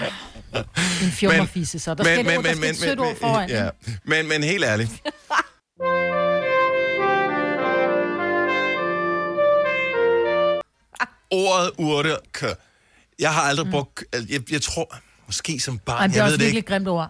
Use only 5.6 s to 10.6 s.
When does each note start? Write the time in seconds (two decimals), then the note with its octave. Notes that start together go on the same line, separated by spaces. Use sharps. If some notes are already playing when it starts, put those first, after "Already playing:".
5.80 F2 F3 C5
6.10 D5
6.39 G1 F2 C3 C5
6.69 C5
6.98 D2 C3 F3 G4
7.28 D4
7.57 A#1 A#2 G3 C4
7.86 D4
8.16 G1 G2 D3 G3 F4
8.46 C5
8.75 G1 F2 F3 D5
9.33 C2 C3 F3 D5
9.63 C5
9.92 F2 F3 A#4
10.22 D5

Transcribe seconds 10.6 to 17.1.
Ordet urte, jeg har aldrig brugt, jeg, jeg tror, måske som barn, Ej, det er jeg også ved det virkelig ikke, grimt ord.